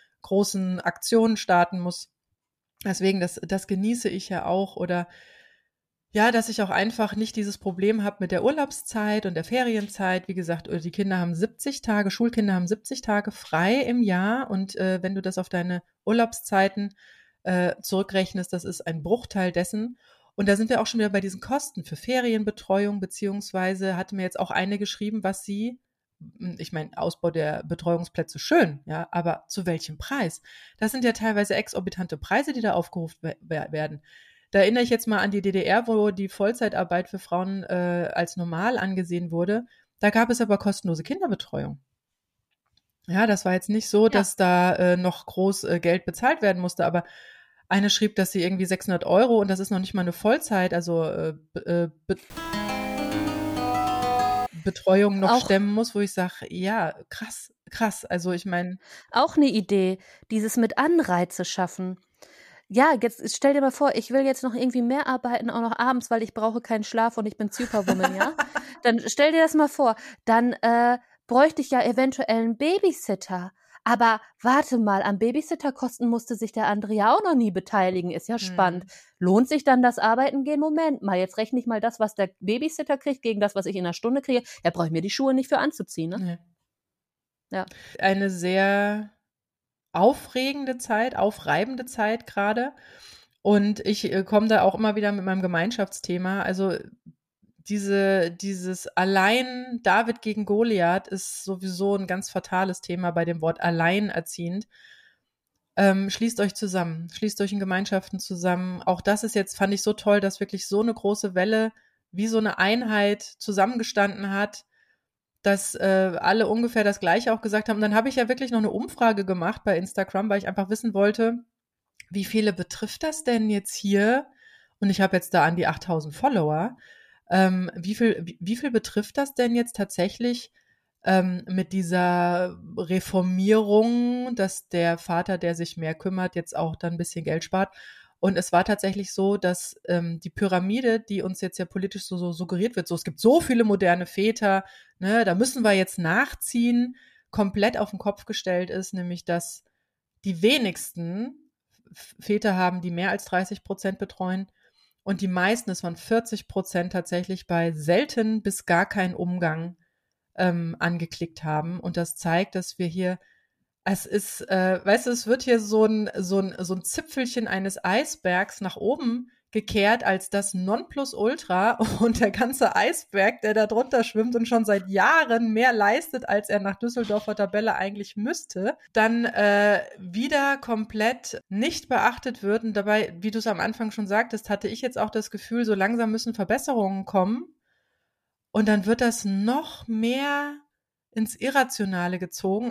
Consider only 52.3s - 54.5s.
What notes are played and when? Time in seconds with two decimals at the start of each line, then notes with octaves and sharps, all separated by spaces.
52.37 E4
52.53 G#3
52.68 C4
52.98 D4
53.11 G#2
53.27 D#4
53.56 B3
53.74 E5
53.87 F4
54.02 B3
54.19 G#4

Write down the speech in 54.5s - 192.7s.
Betreuung noch auch, stemmen muss, wo ich sage, ja, krass, krass. Also ich meine. Auch eine Idee, dieses mit Anreize schaffen. Ja, jetzt stell dir mal vor, ich will jetzt noch irgendwie mehr arbeiten, auch noch abends, weil ich brauche keinen Schlaf und ich bin Superwoman, ja? Dann stell dir das mal vor. Dann äh, bräuchte ich ja eventuell einen Babysitter. Aber warte mal, am Babysitterkosten musste sich der andere ja auch noch nie beteiligen. Ist ja hm. spannend. Hm. Lohnt sich dann das Arbeiten gehen? Moment mal, jetzt rechne ich mal das, was der Babysitter kriegt, gegen das, was ich in einer Stunde kriege. Ja, brauche ich mir die Schuhe nicht für anzuziehen, ne? Nee. Ja. Eine sehr aufregende Zeit, aufreibende Zeit gerade. Und ich äh, komme da auch immer wieder mit meinem Gemeinschaftsthema. Also diese, dieses allein David gegen Goliath ist sowieso ein ganz fatales Thema bei dem Wort alleinerziehend. Ähm, schließt euch zusammen, schließt euch in Gemeinschaften zusammen. Auch das ist jetzt, fand ich so toll, dass wirklich so eine große Welle wie so eine Einheit zusammengestanden hat, dass äh, alle ungefähr das Gleiche auch gesagt haben. Und dann habe ich ja wirklich noch eine Umfrage gemacht bei Instagram, weil ich einfach wissen wollte, wie viele betrifft das denn jetzt hier? Und ich habe jetzt da an die 8000 Follower. Ähm, wie, viel, wie, wie viel betrifft das denn jetzt tatsächlich ähm, mit dieser Reformierung, dass der Vater, der sich mehr kümmert, jetzt auch dann ein bisschen Geld spart? Und es war tatsächlich so, dass ähm, die Pyramide, die uns jetzt ja politisch so, so suggeriert wird, so es gibt so viele moderne Väter, ne, da müssen wir jetzt nachziehen, komplett auf den Kopf gestellt ist, nämlich dass die wenigsten Väter haben, die mehr als 30 Prozent betreuen und die meisten, es waren 40 Prozent tatsächlich bei selten bis gar keinen Umgang ähm, angeklickt haben. Und das zeigt, dass wir hier, es ist, äh, weißt du, es wird hier so ein, so ein, so ein Zipfelchen eines Eisbergs nach oben gekehrt als das Nonplusultra und der ganze Eisberg, der da drunter schwimmt und schon seit Jahren mehr leistet, als er nach Düsseldorfer Tabelle eigentlich müsste, dann äh, wieder komplett nicht beachtet wird. Und dabei, wie du es am Anfang schon sagtest, hatte ich jetzt auch das Gefühl, so langsam müssen Verbesserungen kommen. Und dann wird das noch mehr ins Irrationale gezogen.